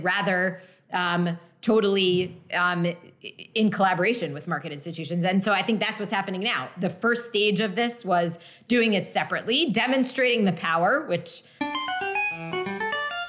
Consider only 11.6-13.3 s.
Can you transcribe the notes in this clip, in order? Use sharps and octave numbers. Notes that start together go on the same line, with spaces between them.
D4
C6
F#5
G4
G#5
E3
F#4
G3
A4
D5
F5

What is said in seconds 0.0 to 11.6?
Rather, um, totally um, in collaboration with market institutions. And so I think that's what's happening now. The first stage of this was doing it separately, demonstrating the power, which